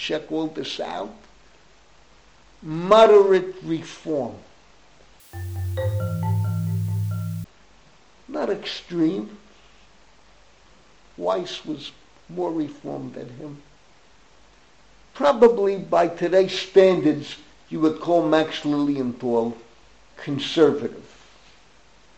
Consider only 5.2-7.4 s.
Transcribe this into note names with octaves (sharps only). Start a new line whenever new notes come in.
F#2
F#2
G#2 C5
E3
G#2
E3
G#2
G#2
E3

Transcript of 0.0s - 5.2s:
check all this out. Moderate reform